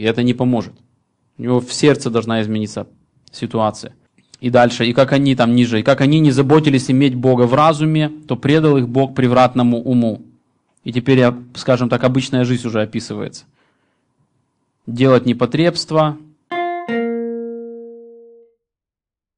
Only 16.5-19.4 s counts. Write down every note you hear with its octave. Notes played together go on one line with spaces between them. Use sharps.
F4
A#3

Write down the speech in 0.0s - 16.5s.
Это не поможет. У него в сердце должна измениться ситуация. И дальше, и как они там ниже, и как они не заботились иметь Бога в разуме, то предал их Бог превратному уму. И теперь, скажем так, обычная жизнь уже описывается делать непотребство,